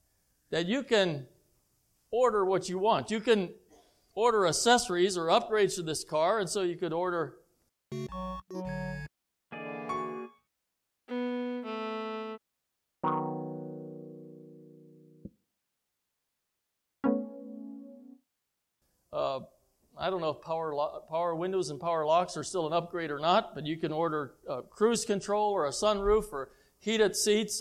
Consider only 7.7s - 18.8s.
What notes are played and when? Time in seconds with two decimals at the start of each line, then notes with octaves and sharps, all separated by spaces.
7.92 C#3 A3 F#4
8.09 A1 F#3 C#6
8.51 F#3 E4 F#4
8.65 A1 D3 G#6
9.52 D3 E3 A#3 G#4 D5 D#5
9.89 F#4 C#6
11.08 B3
11.65 A3
13.04 D#3 F#3 B3
17.04 A3 B3 C#4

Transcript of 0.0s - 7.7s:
that you can order what you want. You can order accessories or upgrades to this car, and so you could order